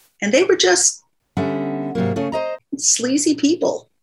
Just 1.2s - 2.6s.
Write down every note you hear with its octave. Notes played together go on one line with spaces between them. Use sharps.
D3 G3 B3 C#4 E5 F#5
G#2 C3 F#3 A#3
C#3 A3 C#4
C5 D#5 A#5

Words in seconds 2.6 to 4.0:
sleazy people.